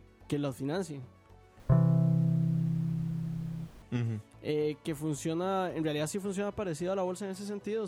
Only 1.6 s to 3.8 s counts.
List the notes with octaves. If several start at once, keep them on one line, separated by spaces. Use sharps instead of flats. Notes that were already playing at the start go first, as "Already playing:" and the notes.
C3 E3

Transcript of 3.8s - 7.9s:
Eh, que funciona, en realidad sí funciona parecido a la bolsa en ese sentido, o